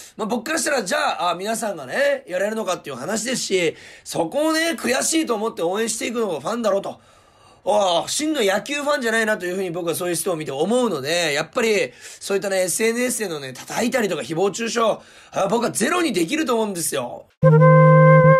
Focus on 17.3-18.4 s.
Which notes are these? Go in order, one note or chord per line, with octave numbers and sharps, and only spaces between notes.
D#3 C5
A#4
C5
D#3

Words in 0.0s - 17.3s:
まあ僕からしたら、じゃあ、あ皆さんがね、やれるのかっていう話ですし、そこをね、悔しいと思って応援していくのがファンだろうと。ああ、真の野球ファンじゃないなというふうに僕はそういう人を見て思うので、やっぱり、そういったね、SNS でのね、叩いたりとか誹謗中傷、僕はゼロにできると思うんですよ。